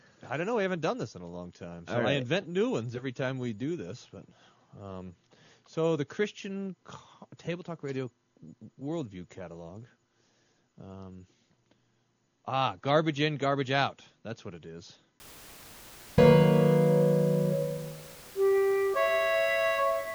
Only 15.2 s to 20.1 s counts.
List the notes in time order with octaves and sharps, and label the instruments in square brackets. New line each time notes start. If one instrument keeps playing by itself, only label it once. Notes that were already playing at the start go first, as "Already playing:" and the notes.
[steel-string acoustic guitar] D#3 F#3 A#3 B4 C#5 F5
[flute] G4
[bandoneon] C#5 [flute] E5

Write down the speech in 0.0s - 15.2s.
I don't know. We haven't done this in a long time, so All I invent new ones every time we do this. But um, so the Christian Ca- Table Talk Radio worldview catalog. Um, ah, garbage in, garbage out. That's what it is.